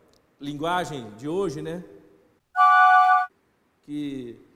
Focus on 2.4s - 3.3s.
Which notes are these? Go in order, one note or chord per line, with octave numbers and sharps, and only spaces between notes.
F#5 G#5 D6 F#6